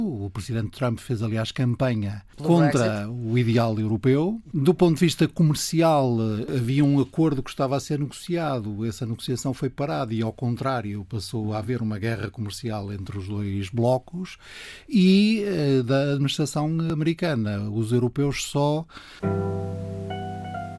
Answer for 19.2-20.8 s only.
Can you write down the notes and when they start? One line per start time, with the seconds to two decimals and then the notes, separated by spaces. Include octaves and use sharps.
19.22 G2 E3 G3 B3
20.10 F#5
20.44 F#5
20.54 F5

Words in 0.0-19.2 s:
O presidente Trump fez, aliás, campanha contra o ideal europeu. Do ponto de vista comercial, havia um acordo que estava a ser negociado, essa negociação foi parada e, ao contrário, passou a haver uma guerra comercial entre os dois blocos. E eh, da administração americana, os europeus só